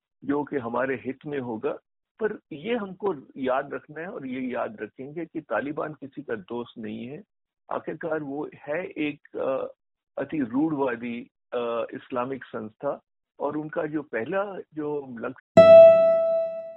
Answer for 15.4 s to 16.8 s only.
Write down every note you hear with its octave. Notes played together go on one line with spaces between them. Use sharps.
E5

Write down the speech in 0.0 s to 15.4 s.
जो कि हमारे हित में होगा पर ये हमको याद रखना है और ये याद रखेंगे कि तालिबान किसी का दोस्त नहीं है। आखिरकार वो है एक अति रूढ़वादी इस्लामिक संस्था और उनका जो पहला जो